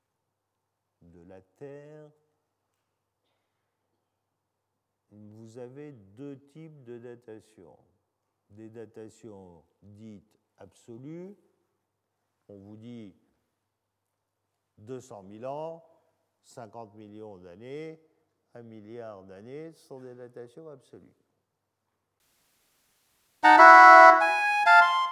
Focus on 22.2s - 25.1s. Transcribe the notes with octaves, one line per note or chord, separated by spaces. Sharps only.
D#4 F#5 A5 A#5
E4 F#4 E5
G#5
F5 A5
C6